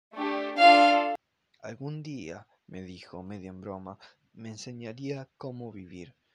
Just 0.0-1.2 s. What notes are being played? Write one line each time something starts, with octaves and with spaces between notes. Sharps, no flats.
A3 D4 G4
D4 F4 A4 F5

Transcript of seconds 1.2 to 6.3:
Algún día, me dijo, medio en broma, me enseñaría cómo vivir,